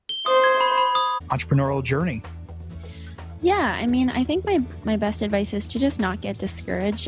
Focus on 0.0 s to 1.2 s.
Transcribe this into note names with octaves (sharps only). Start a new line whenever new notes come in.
G7
C5 D#6
G#6
B5
B5
D#6